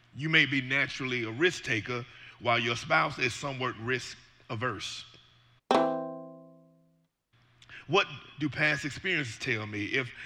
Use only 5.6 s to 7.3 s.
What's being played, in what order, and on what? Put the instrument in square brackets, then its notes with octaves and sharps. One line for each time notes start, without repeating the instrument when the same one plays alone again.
[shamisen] E3 C4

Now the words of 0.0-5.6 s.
You may be naturally a risk taker while your spouse is somewhat risk averse.